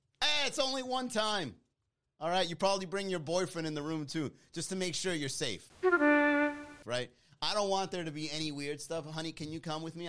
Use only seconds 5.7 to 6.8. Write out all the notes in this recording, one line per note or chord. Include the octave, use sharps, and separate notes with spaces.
F#4
F4
D4